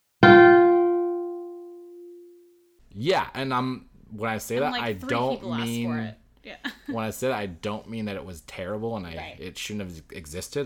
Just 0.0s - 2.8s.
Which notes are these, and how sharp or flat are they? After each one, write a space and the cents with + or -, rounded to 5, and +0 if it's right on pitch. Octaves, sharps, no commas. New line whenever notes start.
F4 +0 G5 -20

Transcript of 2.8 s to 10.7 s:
Yeah, and I'm when I say And, that like I don't people asked for mean. Yeah. when I say that I don't mean that it was terrible and I Right. it shouldn't have existed.